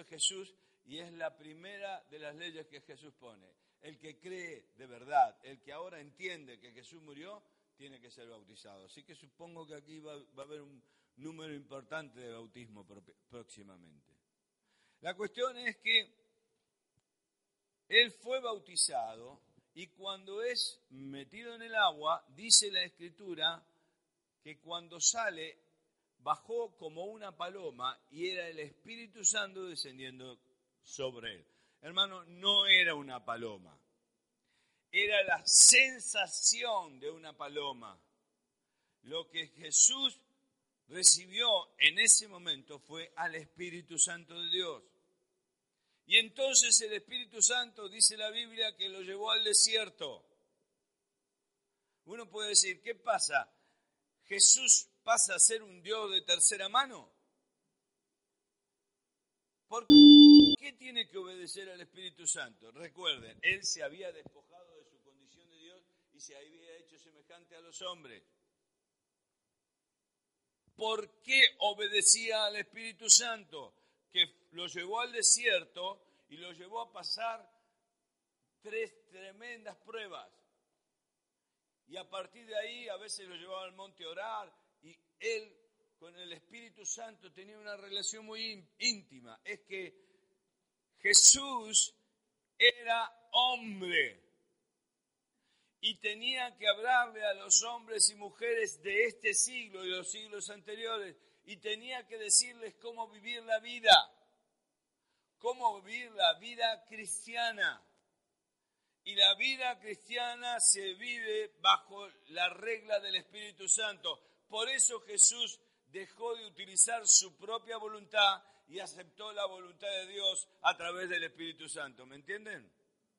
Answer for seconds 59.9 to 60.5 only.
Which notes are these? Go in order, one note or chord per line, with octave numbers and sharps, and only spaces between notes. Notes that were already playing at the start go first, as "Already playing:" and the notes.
Already playing: D4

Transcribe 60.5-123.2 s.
qué tiene que obedecer al Espíritu Santo? Recuerden, Él se había despojado de su condición de Dios y se había hecho semejante a los hombres. ¿Por qué obedecía al Espíritu Santo? Que lo llevó al desierto y lo llevó a pasar tres tremendas pruebas. Y a partir de ahí a veces lo llevaba al monte a orar y él con el Espíritu Santo tenía una relación muy íntima. Es que Jesús era hombre y tenía que hablarle a los hombres y mujeres de este siglo y los siglos anteriores y tenía que decirles cómo vivir la vida cómo vivir la vida cristiana. Y la vida cristiana se vive bajo la regla del Espíritu Santo. Por eso Jesús dejó de utilizar su propia voluntad y aceptó la voluntad de Dios a través del Espíritu Santo. ¿Me entienden?